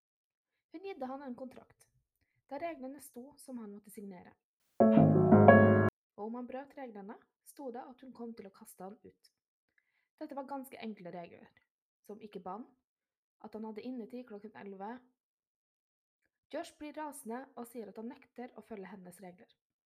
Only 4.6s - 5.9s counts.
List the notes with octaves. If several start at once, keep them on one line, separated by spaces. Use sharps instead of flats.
A3 C#5
G#1
F#3
G#2
A3 C#5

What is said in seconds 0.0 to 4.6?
Hun gitte han en kontrakt, der reglene sto som han måtte signere,